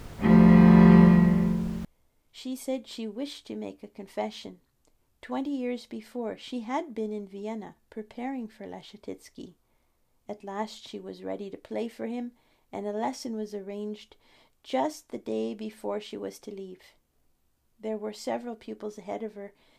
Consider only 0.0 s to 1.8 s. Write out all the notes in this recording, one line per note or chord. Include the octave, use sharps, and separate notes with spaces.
D2 F3 G3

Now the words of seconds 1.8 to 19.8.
She said she wished to make a confession. Twenty years before, she had been in Vienna preparing for Leschetizky. At last she was ready to play for him, and a lesson was arranged just the day before she was to leave. There were several pupils ahead of her,